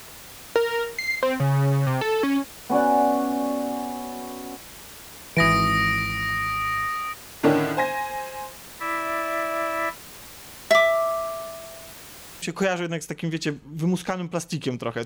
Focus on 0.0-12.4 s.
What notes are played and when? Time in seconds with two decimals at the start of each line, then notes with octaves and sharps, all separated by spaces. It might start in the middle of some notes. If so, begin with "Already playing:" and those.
0.56 A#4
0.99 C7
1.23 C4
1.40 C#3
1.87 C3
2.01 A4
2.23 C#4
2.70 B3 C#4 F#4 D5
5.37 G#1 E3 D#6 A#6 D7
7.43 A2 D3 D#3 C#4 D4
7.77 C5 G#5 A#6
8.80 E4 D5 E5
10.71 E5 D6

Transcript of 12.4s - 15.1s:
się kojarzy jednak z takim, wiecie, wymuskanym plastikiem trochę,